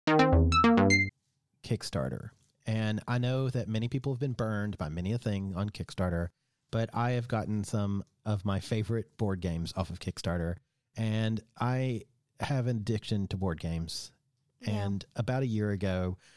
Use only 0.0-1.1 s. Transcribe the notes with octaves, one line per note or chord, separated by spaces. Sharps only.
D#3
C4
E2
E6
A#3
G2
C7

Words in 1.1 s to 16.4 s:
Kickstarter, and I know that many people have been burned by many a thing on Kickstarter, but I have gotten some of my favorite board games off of Kickstarter, and I have an addiction to board games. And about a year ago,